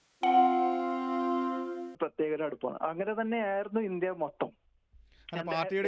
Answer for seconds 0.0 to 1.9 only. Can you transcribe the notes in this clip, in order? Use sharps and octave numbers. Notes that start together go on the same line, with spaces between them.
C4 F4 F#5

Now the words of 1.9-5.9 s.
പ്രത്യേക അടുപ്പാണ്. അങ്ങനെ തന്നെയായിരുന്നു ഇന്ത്യ മൊത്തം. പാർട്ടിയുടെ